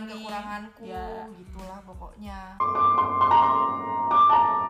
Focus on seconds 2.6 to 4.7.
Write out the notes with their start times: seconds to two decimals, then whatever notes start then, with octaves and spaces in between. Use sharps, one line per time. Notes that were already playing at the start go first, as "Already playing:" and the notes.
Already playing: C6 D6
2.75 D6
2.98 C6
3.21 C6
3.31 A#5
3.42 C6
4.11 D6
4.29 A5
4.33 A#5